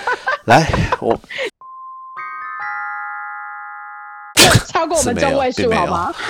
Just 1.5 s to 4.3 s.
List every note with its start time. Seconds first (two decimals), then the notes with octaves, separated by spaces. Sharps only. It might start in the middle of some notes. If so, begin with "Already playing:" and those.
1.61 C6
2.16 C#6 D#6 G6 A#6 C7 C#7
2.42 E6 A6
2.60 G#5 F6 G#6 A#6 B6